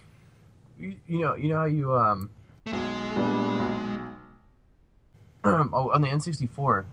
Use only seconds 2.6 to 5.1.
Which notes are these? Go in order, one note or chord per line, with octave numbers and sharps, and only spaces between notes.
A3
B1 G#3
A#2 G3 B3 D4
B1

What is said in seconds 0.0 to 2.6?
You, you know, you know how you um,